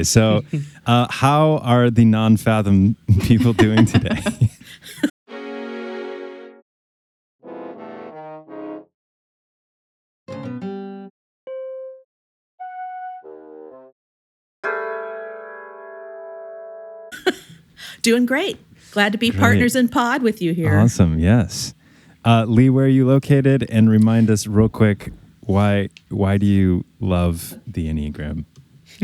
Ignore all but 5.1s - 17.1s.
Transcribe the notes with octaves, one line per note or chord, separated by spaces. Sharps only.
A#3 C#4 F#4 G#4 A#4
F2 C3 F3 G#3 B3 E4
E2 G2 B2 A3
D#3
F2 C#3 G#3 D#4
D2 C#3 C5
B2 B3
G3
C5
F#5
D#2
C3
G3 A3 G#4 B4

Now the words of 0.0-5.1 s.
So, uh, how are the non-fathom people doing today?